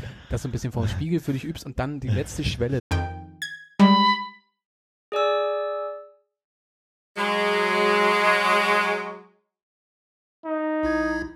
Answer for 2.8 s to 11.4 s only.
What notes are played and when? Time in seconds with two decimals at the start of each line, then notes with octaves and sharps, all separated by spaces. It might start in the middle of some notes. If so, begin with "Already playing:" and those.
2.91 F2 D#3 G5
3.42 G#6
3.80 G3 G#3 B5
5.12 G#4 D5 G#5 E6
7.17 F#3 G#3
10.45 D#4
10.83 B1 E4 G#6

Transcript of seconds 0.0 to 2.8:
das so ein bisschen vor dem Spiegel für dich übst und dann die letzte Schwelle,